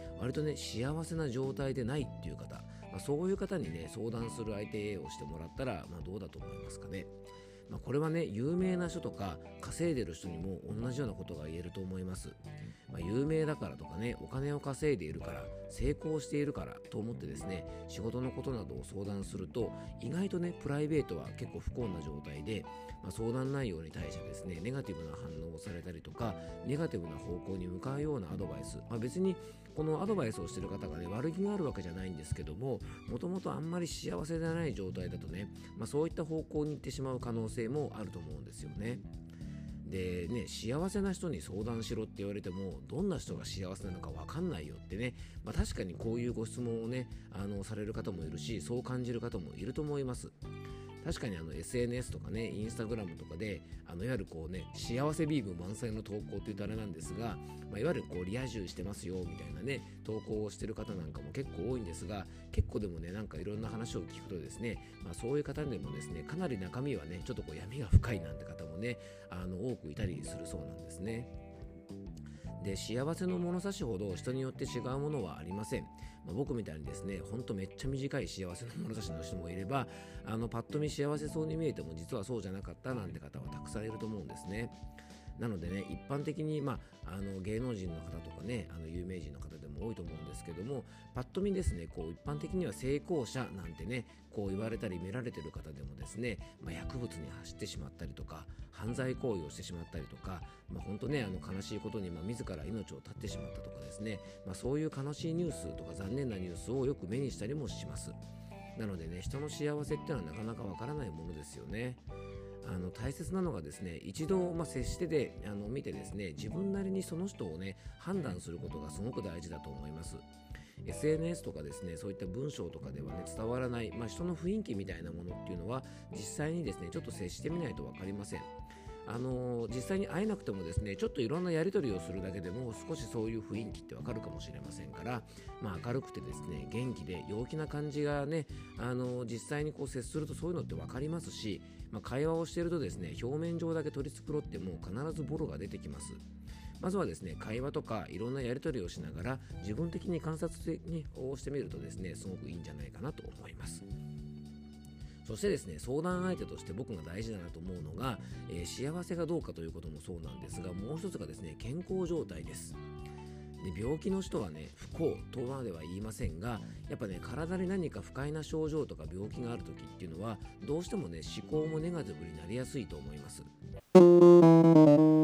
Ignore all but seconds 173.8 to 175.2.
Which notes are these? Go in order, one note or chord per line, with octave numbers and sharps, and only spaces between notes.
F#3
F3
F3
E3
E3
D#3
D3
D#3